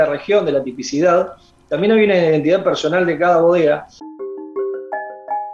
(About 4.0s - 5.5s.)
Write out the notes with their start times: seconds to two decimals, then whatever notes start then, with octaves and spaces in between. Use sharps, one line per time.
4.01 D#4
4.19 G4 C5
4.37 D#4
4.56 G4 C5
4.74 C5
4.92 D#5 G#5
5.10 C5
5.28 D#5 G#5